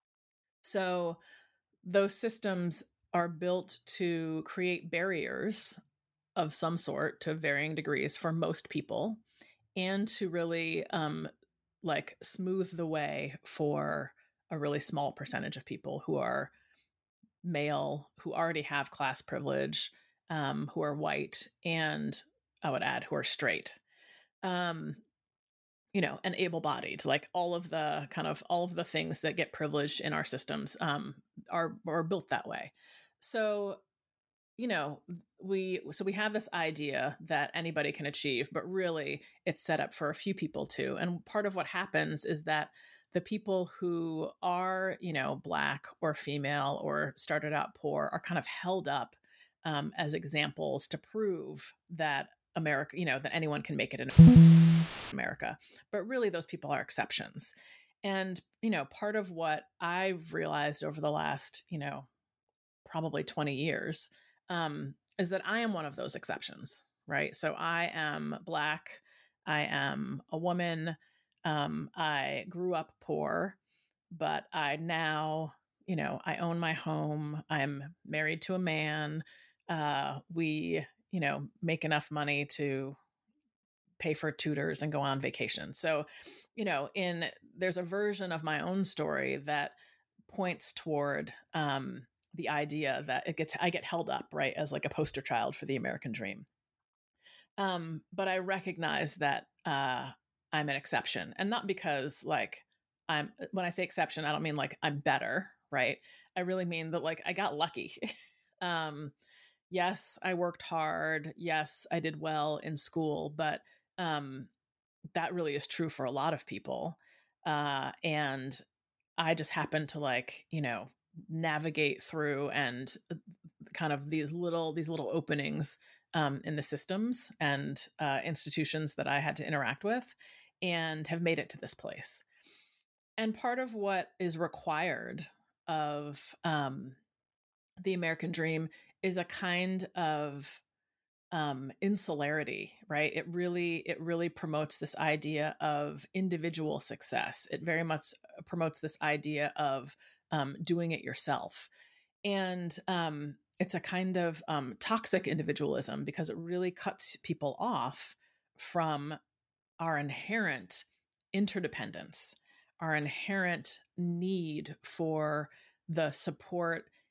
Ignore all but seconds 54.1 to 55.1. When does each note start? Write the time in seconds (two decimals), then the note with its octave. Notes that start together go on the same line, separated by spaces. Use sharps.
54.19 E3
54.27 B3
54.36 E3